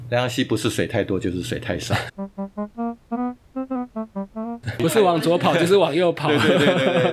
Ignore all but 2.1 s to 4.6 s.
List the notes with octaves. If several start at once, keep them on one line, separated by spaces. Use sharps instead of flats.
G3
G3
G#3
A#3
A#3
B3
C4
C4
B3
A3
G3
A3
A#3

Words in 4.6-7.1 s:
不是往左跑，就是往右跑。对对对对。